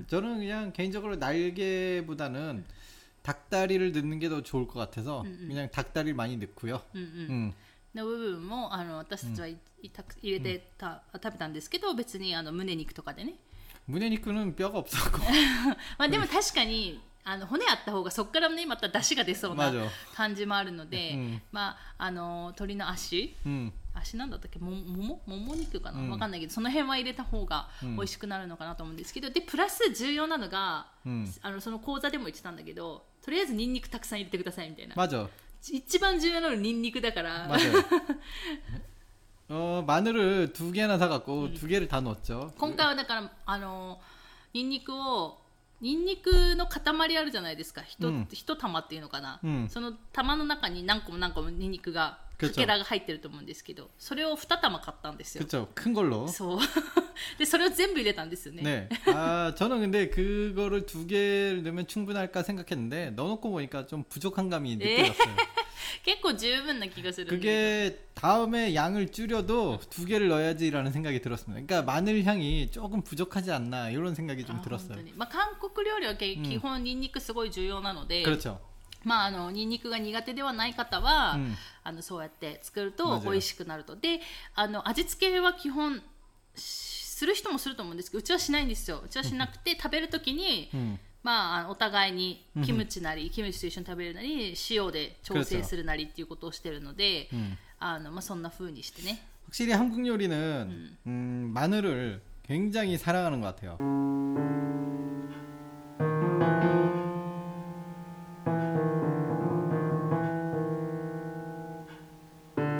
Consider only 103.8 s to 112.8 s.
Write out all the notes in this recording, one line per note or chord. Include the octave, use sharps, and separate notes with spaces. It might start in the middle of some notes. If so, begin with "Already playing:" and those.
Already playing: C#3
D3
D#3
F3
E3
F3
E3
D#3
D3
E3
F3
E3
D#3
D#3
E3
D#3
D3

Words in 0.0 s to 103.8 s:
저는 그냥 개인적으로 날개보다는 닭다리를 넣는 게 더 좋을 것 같아서 그냥 닭다리를 많이 넣고요. うんうん 음. の部分もあの私たちはいいたく入れてた、食べたんですけど別にあの胸肉とかでね 문해니크는 뼈가 없었고. まあでも確かに、 あの骨あった方がそこからねまた出汁が出そうな 맞아 感じもあるので、うんまああの鶏の足 음. 足なんだったっけももももも肉かな、うんわかんないけどその辺は入れた方がうん美味しくなるのかなと思うんですけど、でプラス重要なのが、うんあのその講座でも言ってたんだけどとりあえずニンニクたくさん入れてくださいみたいな 맞아. 一番重要なのニンニクだから、 맞아요. 어, 마늘을 두 개나 사갖고 두 개를 다 넣었죠. 今回はだからあのニンニクをニンニクの塊あるじゃないですか。 一、うん一玉っていうのかな、うんその玉の中に何個も何個もニンニクが、か 그쵸 けらが入ってると思うんですけど、それを二玉買ったんですよ。 그쵸. 큰 걸로. そう。で、それを全部入れたんですよね。 네. 아, 저는 근데 그거를 두 개를 넣으면 충분할까 생각했는데, 넣어놓고 보니까 좀 부족한 감이 느껴졌어요. 結構十分な気がするんで。 그게 다음에 양을 줄여도 두 개를 넣어야지라는 생각이 들었습니다. 그러니까 마늘 향이 조금 부족하지 않나, 이런 생각이 あ 좀 本当 들었어요. にまあ、韓国料理はけ基本ニンニクすごい重要なので、 그렇죠. まあ、あの、ニンニクが苦手ではない方は、うんあの、そうやって作るとまず美味しくなると。で、あの、味付けは基本、しする人もすると思うんですけど、うちはしないんですよ。 うちはしなくて、食べるときに、 음. まああの、お互いにキムチなり、キムチと一緒に食べるなり、塩で調整するなりっていうことをしてるので、 음. あの、まあ、そんな風にしてね。 확실히 한국 요리는 음, 마늘을 굉장히 사랑하는 것 같아요.